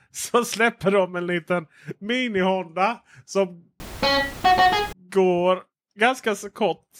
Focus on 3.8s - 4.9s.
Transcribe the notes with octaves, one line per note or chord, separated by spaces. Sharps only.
C#4
F#4
F#4
G#4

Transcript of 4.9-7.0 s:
går ganska så kort.